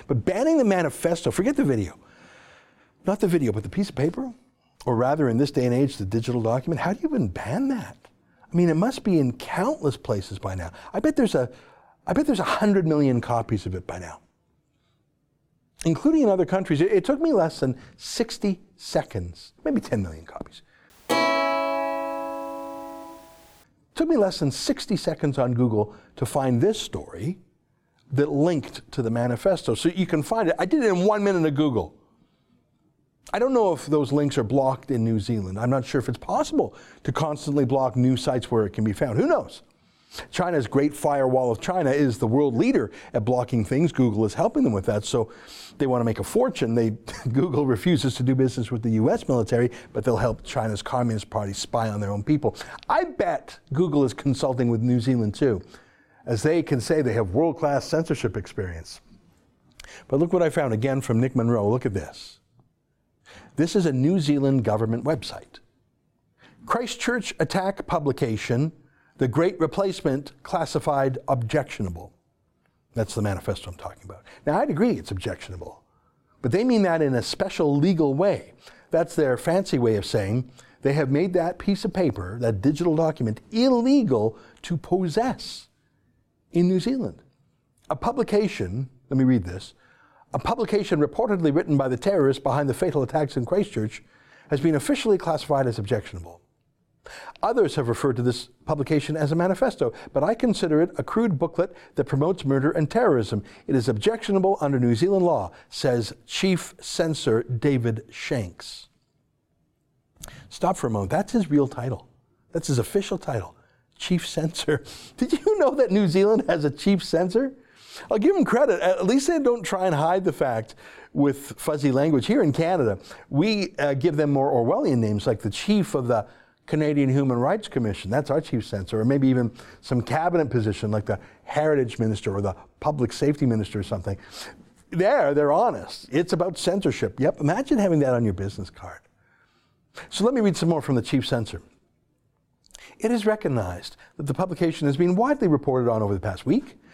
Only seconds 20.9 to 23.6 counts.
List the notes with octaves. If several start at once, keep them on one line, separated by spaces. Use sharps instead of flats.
C#4 E4